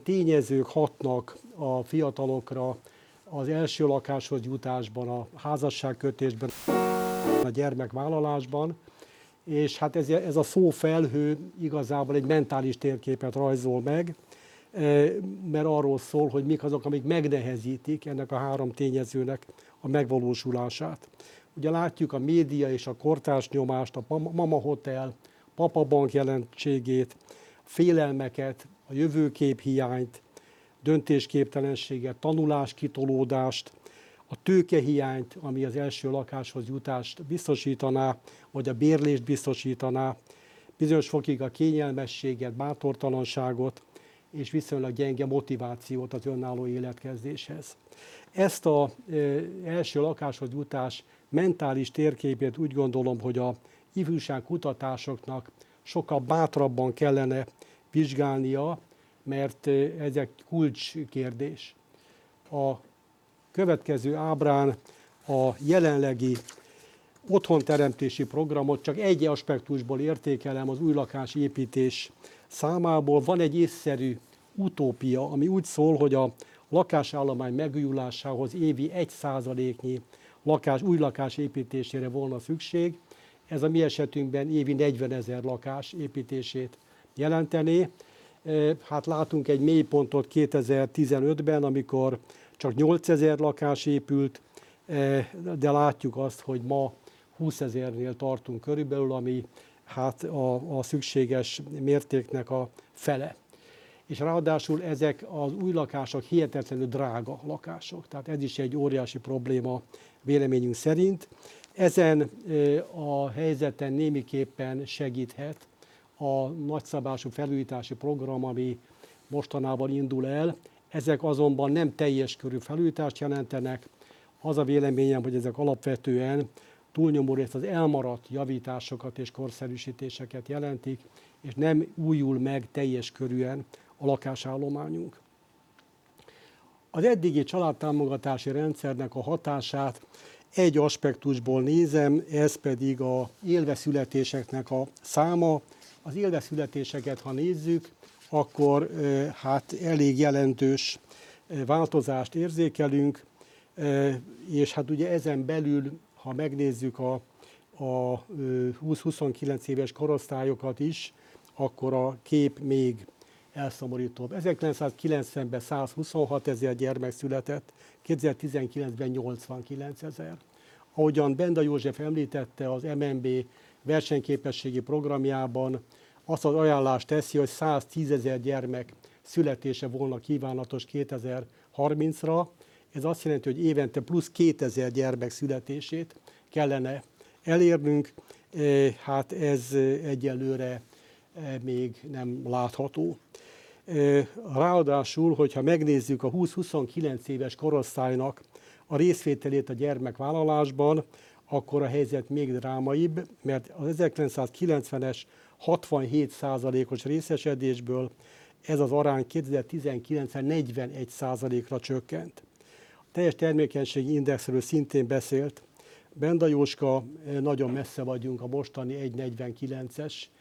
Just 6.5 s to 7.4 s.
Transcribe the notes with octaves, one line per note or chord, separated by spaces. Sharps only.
D#3 F#3 A#3 F#4
A2 A3 D4 F#4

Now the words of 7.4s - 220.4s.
a gyermekvállalásban, és hát ez, ez a szó felhő igazából egy mentális térképet rajzol meg, mert arról szól, hogy mik azok, amik megnehezítik ennek a három tényezőnek a megvalósulását. Ugye látjuk a média és a kortárs nyomást, a mama hotel, papabank jelentségét, félelmeket, a jövőkép hiányt, döntésképtelenséget, tanuláskitolódást, a tőkehiányt, ami az első lakáshoz jutást biztosítaná, vagy a bérlést biztosítaná, bizonyos fokig a kényelmességet, bátortalanságot, és viszonylag gyenge motivációt az önálló életkezdéshez. Ezt az első lakáshoz jutás mentális térképét úgy gondolom, hogy a ifjúság kutatásoknak sokkal bátrabban kellene vizsgálnia, mert ez egy kulcskérdés. A következő ábrán a jelenlegi otthonteremtési programot csak egy aspektusból értékelem az új lakás építés számából. Van egy észszerű utópia, ami úgy szól, hogy a lakásállomány megújulásához évi 1%-nyi lakás, új lakás építésére volna szükség. Ez a mi esetünkben évi 40 ezer lakás építését jelentené. Hát látunk egy mélypontot 2015-ben, amikor csak 8000 lakás épült, de látjuk azt, hogy ma 20 ezernél tartunk körülbelül, ami hát a, a szükséges mértéknek a fele. És ráadásul ezek az új lakások hihetetlenül drága lakások, tehát ez is egy óriási probléma véleményünk szerint. Ezen a helyzeten némiképpen segíthet a nagyszabású felújítási program, ami mostanában indul el. Ezek azonban nem teljes körű felújítást jelentenek. Az a véleményem, hogy ezek alapvetően túlnyomó részt az elmaradt javításokat és korszerűsítéseket jelentik, és nem újul meg teljes körűen a lakásállományunk. Az eddigi családtámogatási rendszernek a hatását egy aspektusból nézem, ez pedig a élveszületéseknek a száma. Az élveszületéseket, ha nézzük, akkor hát elég jelentős változást érzékelünk, és hát ugye ezen belül, ha megnézzük a, a 20-29 éves korosztályokat is, akkor a kép még elszomorítóbb. 1990-ben 126 ezer gyermek született, 2019-ben 89 ezer. Ahogyan Benda József említette, az MNB versenyképességi programjában azt az ajánlást teszi, hogy 110 ezer gyermek születése volna kívánatos 2030-ra. Ez azt jelenti, hogy évente plusz 2000 gyermek születését kellene elérnünk. E, hát ez egyelőre e, még nem látható. E, ráadásul, hogyha megnézzük a 20-29 éves korosztálynak a részvételét a gyermekvállalásban, akkor a helyzet még drámaibb, mert az 1990-es 67%-os részesedésből ez az arány 2019-ben 41 ra csökkent. A teljes termékenységi indexről szintén beszélt. Benda Jóska, eh, nagyon messze vagyunk a mostani 1,49-es